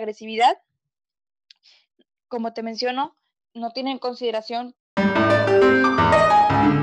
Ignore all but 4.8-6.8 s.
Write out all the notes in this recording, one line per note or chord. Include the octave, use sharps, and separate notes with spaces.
G3
A2
D5
G4
C4
D6
E2
D#5
G#5
C#2
D3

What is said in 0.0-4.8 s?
agresividad. Como te menciono, no tienen consideración